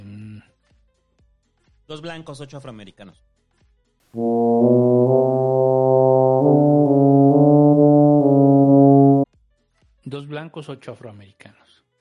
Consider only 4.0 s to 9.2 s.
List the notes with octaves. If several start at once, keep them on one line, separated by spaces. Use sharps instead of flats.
A#2
B2
C3
D3
C#3
D3
D3
C#3
C#3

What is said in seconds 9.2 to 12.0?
Dos blancos, ocho afroamericanos.